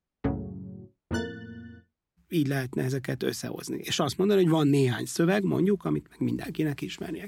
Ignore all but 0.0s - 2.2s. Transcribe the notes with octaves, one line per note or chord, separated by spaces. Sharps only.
C#2 F#2 A2 C#3 F#3
F2 A2 A#3 F#6 A6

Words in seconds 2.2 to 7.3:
így lehetne ezeket összehozni. És azt mondani, hogy van néhány szöveg, mondjuk, amit meg mindenkinek ismernie